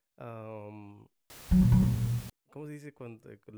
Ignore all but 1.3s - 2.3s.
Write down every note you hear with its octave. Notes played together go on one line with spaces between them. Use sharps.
F#3
A#2
F#3
A#2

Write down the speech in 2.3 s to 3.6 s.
¿cómo se dice? Cuando, el,